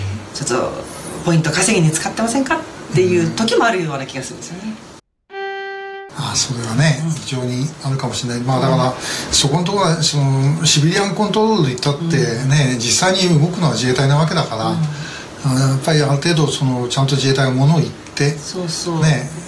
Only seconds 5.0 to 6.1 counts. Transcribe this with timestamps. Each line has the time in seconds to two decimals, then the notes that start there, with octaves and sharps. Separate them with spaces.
5.32 G4